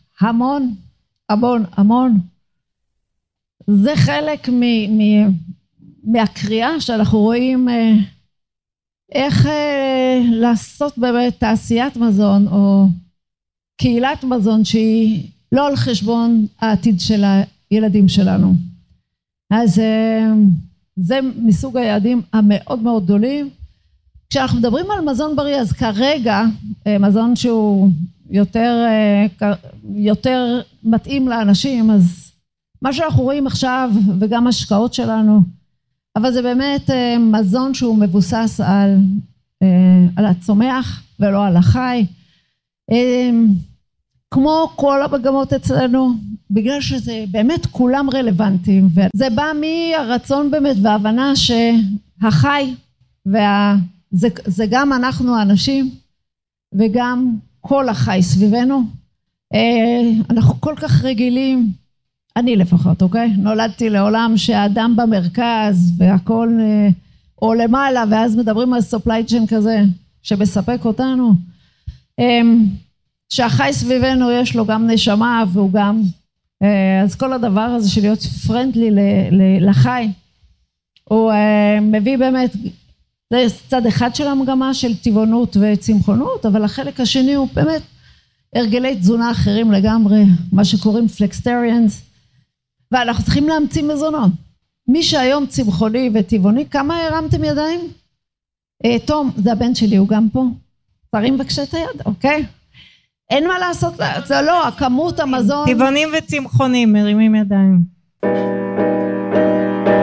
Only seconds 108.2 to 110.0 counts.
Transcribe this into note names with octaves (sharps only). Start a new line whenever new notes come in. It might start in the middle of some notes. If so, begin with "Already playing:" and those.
A#2 G3 B3 D#4
A#2 G3 B3 D#4
A#2 G3 B3 D#4
A#2 G3 B3 D#4